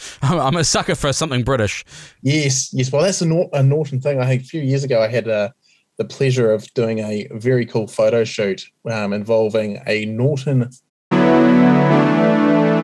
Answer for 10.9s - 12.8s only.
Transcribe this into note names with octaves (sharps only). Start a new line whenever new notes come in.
D3 F#3 B3 E4
E3 A3 D4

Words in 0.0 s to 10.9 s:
I'm, I'm, a sucker for something British. Yes, yes. Well, that's a, Nor- a Norton thing. I think a few years ago I had uh, the pleasure of doing a very cool photo shoot um, involving a Norton